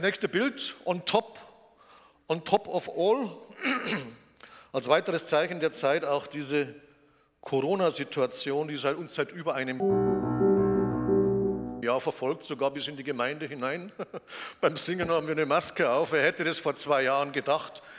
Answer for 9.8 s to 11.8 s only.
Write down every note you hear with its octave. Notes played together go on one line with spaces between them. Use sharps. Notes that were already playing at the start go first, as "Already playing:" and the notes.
Already playing: G3 F#5
B1
B2
B1
G3
B1
B2
B1
G3
B1
B2